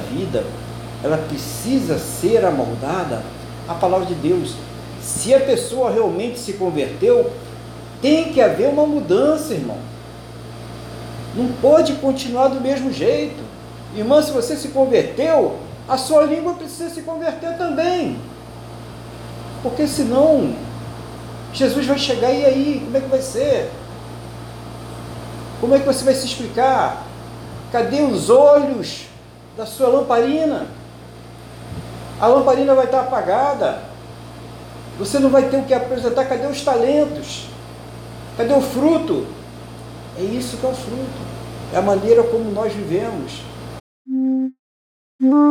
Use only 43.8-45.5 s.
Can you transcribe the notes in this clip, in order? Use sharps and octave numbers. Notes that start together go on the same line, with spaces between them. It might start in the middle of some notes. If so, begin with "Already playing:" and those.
C4
C4
D4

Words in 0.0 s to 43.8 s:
vida, ela precisa ser amoldada à palavra de Deus. Se a pessoa realmente se converteu, tem que haver uma mudança, irmão. Não pode continuar do mesmo jeito. Irmã, se você se converteu, a sua língua precisa se converter também. Porque senão, Jesus vai chegar e aí, como é que vai ser? Como é que você vai se explicar? Cadê os olhos da sua lamparina? A lamparina vai estar apagada. Você não vai ter o que apresentar. Cadê os talentos? Cadê o fruto? É isso que é o fruto. É a maneira como nós vivemos.